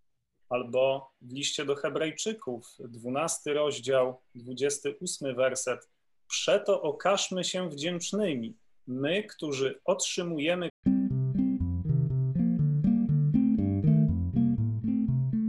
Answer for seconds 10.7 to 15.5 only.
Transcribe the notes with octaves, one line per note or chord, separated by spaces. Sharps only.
G3 C4
C3
G3 C4
F2
C3 D#3
C3
F3 A#3
D3
G3 A#3
D3
A3 C4
G2
D#3 A3
F2
C3 G3 A#3
A2
A3 C4
C3
A3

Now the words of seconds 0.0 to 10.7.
Albo w liście do Hebrajczyków, 12 rozdział, 28 werset. Przeto okażmy się wdzięcznymi, my, którzy otrzymujemy